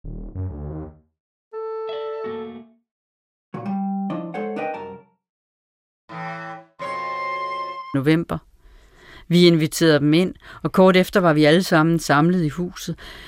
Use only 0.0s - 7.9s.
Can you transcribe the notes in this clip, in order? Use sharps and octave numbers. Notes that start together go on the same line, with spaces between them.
D#1
F#2
D2
D#2
A4
D5 E5
A3 A#3 F#4
A#2 F#3
G3
F3 D4 E4 D#5
G#3 A4 C5 C#5 F#5
D4 A#4 B4 D#5 G5
C2 F#2 A#4 A5
A2 E3
F2 B2 C#5 C6